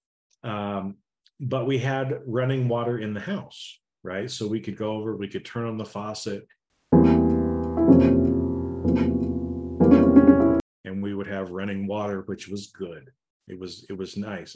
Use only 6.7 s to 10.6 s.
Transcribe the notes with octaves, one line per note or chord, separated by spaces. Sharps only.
E2 E3 G3 A#3 C4
E4
F2 C3 E3 A#3 C#4
E2 C3 F3 A#3
E2 E3 G3 A#3
C#4
C4
C#4
C#4
E4